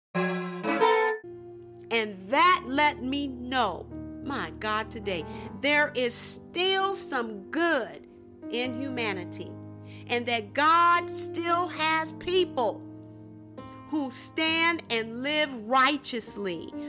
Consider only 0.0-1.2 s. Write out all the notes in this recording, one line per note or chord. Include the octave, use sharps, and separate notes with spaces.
F3
G#2 C#4
B3 A4 A#4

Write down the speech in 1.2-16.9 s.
And that let me know, my God, today, there is still some good in humanity, and that God still has people who stand and live righteously